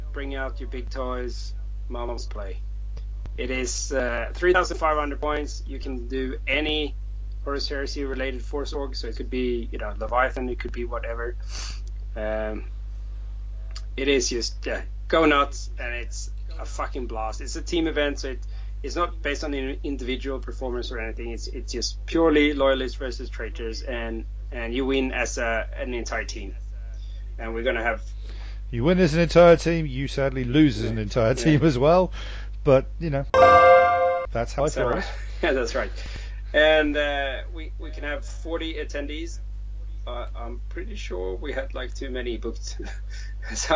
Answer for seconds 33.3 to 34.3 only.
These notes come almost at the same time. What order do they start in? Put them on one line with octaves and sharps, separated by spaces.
C5 D6 F5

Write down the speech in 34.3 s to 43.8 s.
that's how it So, goes. yeah, that's right. And uh, we we can have 40 attendees. Uh, I'm pretty sure we had like too many booked. so